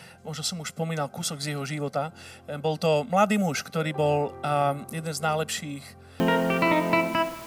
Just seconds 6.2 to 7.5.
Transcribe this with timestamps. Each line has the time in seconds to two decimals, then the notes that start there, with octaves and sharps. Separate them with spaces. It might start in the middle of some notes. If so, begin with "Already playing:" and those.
Already playing: F3 A3 C4
6.28 A#4
6.50 G4
6.62 E4
6.71 D#4
6.93 E4
7.15 E4